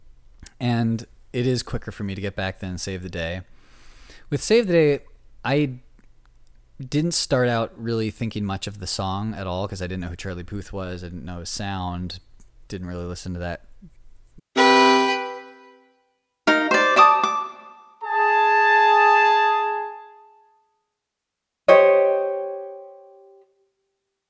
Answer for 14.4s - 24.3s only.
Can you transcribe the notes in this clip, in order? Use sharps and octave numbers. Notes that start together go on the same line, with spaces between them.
C3 B4 G5
D#4 A#4 F5
C5 D5
D5 A5 D6 D#6
D6
G#4 A5
G4 C5 C#5 D#5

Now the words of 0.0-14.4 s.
And it is quicker for me to get back than Save the Day. With Save the Day, I didn't start out really thinking much of the song at all because I didn't know who Charlie Puth was. I didn't know his sound. Didn't really listen to that